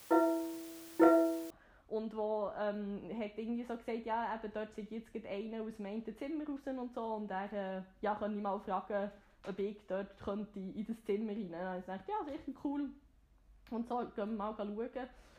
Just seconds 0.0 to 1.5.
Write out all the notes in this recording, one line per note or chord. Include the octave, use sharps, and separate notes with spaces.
E4 B4 E5
E4 B4 E5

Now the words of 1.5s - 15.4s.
und wo ähm, hat irgendwie so gesagt, ja, eben dort sind jetzt einer aus dem einen Zimmer raus und so und er äh, ja, kann ich mal fragen, ob ich dort könnte in das Zimmer rein. Und ich dachte, ja, sicher cool. Und so gehen wir mal schauen.